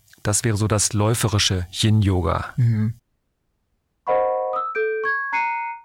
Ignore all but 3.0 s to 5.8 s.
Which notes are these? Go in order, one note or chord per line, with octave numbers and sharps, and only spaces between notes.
A#4 C5 D#5 F#5 B5 C#6
D#6 E6
A4 G6 D7
C#6 G#6
A#5 F#6 C7 C#7 D#7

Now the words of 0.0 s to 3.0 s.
Das wäre so das läuferische Yin-Yoga.